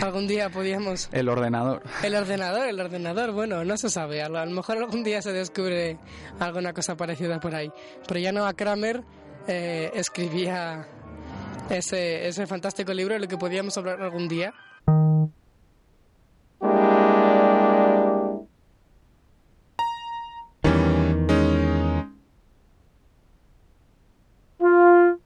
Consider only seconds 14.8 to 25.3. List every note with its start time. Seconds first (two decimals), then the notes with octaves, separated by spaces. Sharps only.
14.88 D#3
16.62 G3 G#3 A#3 D4 E4 G4
19.79 A#5
20.64 E2 D#3 E3 G3 C#4
21.29 G#3 C#4 D#4
24.62 F4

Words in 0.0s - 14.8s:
¿Algún día podíamos...? El ordenador. El ordenador, el ordenador. Bueno, no se sabe. A lo mejor algún día se descubre alguna cosa parecida por ahí. Pero ya no a Kramer eh, escribía ese, ese fantástico libro de lo que podíamos hablar algún día.